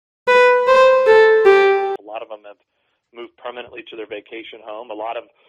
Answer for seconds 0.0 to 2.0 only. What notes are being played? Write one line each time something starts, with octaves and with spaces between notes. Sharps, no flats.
B4
C5
A4
G4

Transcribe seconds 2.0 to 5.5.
A lot of them have moved permanently to their vacation home. A lot of